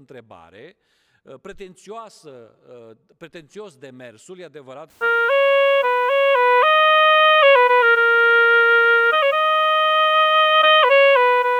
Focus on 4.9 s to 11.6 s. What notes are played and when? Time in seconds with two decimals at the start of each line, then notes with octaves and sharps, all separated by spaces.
5.02 A#4
5.29 C#5
5.83 B4
6.09 C#5
6.35 B4
6.63 D#5
7.42 C#5
7.56 B4
7.69 B4
7.82 A#4
7.97 A#4
9.12 D#5
9.22 C#5
9.32 D#5
10.63 D#5
10.84 B4
10.90 C#5
11.16 B4
11.43 B4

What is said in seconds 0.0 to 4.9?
întrebare, uh, pretențioasă, uh, pretențios de mersul, e adevărat,